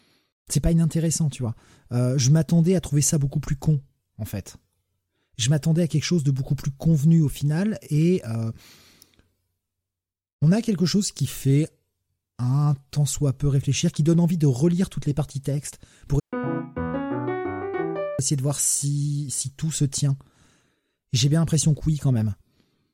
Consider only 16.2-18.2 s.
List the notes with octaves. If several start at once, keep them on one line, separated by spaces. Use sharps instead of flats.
B3
C#3 E3
E2 B3
C#4
B2 D4
F#4
G2 F#4
G4
F#4
E3 G4
D5